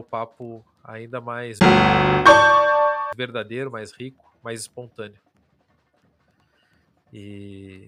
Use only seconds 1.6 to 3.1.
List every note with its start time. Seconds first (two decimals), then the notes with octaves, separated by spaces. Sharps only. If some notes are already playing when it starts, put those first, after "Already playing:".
1.61 G1 D2
2.26 D5 A5 C#6 G6